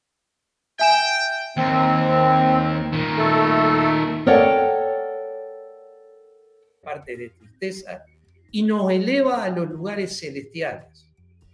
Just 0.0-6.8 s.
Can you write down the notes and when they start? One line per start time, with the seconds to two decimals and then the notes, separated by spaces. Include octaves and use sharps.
0.79 E5 G5 G#5 E7
1.57 D#2 C4
2.93 A#2 D#3
3.18 A3 A4
4.26 A4 A#4 C#5 D5 F#5 G5